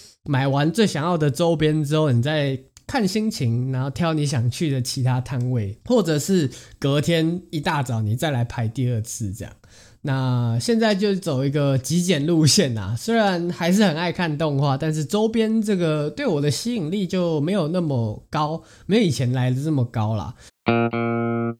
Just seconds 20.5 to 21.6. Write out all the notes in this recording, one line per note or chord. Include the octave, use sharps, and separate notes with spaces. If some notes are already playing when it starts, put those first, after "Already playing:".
A#2
A#2